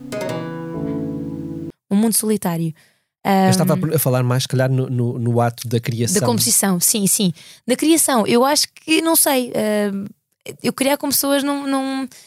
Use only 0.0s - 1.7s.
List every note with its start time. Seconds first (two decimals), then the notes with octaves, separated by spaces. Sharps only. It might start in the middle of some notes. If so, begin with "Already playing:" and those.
Already playing: C#3 B3
0.12 G#3
0.21 F#3
0.29 E3
0.74 F#2 D3 A3 E4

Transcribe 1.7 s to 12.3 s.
um mundo solitário. Eu estava a- falar mais, se calhar, no, no, no ato da criação. da composição, sim, sim. Da criação, eu acho que, não sei, um, eu criar com pessoas não, não.